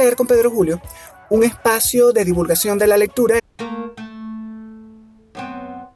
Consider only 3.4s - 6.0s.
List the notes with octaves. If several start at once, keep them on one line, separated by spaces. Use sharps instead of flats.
A3 A#3 A#4
A3
F#2 B3 C4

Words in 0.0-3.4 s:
leer con Pedro Julio, un espacio de divulgación de la lectura